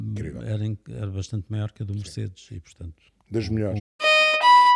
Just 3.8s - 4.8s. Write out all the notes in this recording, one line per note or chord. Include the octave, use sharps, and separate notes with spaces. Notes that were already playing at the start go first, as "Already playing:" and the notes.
D#5
B5